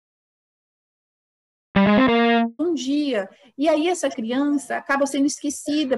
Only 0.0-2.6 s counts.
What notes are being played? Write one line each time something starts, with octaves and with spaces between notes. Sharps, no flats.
G3
G#3
C4
A#3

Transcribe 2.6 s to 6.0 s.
um dia, e aí essa criança acaba sendo esquecida,